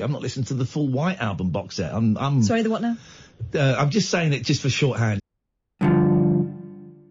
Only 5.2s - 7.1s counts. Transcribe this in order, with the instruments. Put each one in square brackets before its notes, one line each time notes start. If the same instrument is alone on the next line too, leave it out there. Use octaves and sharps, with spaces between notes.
[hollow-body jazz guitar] G2 D3 F3